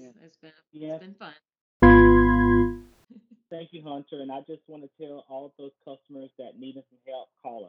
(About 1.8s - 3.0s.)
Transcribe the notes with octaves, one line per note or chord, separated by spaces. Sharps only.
G#1 B3 F4 B5 C6 G#6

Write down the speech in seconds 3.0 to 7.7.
Thank you, Hunter. And I just want to tell all of those customers that need some help, call